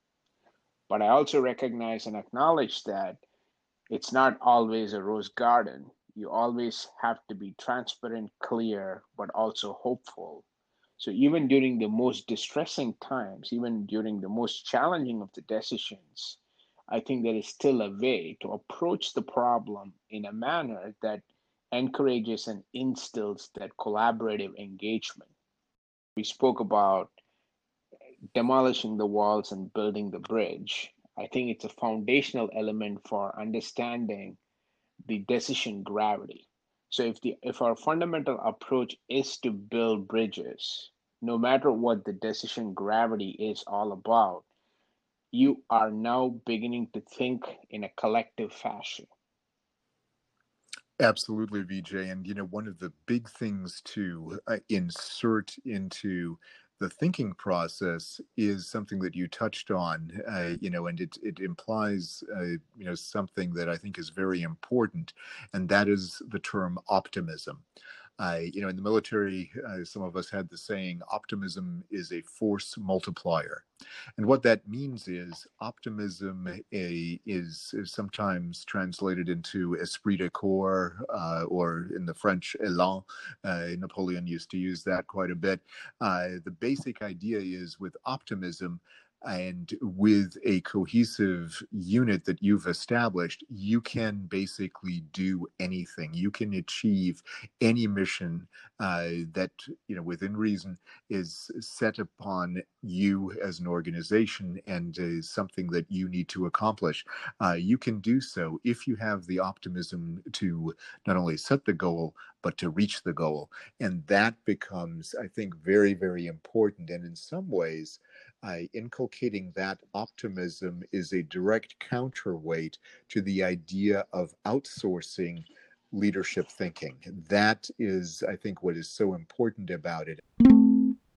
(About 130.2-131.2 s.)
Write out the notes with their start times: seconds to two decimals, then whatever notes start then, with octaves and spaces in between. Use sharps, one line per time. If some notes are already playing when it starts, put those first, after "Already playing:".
130.40 A#3
130.45 C4
130.50 A3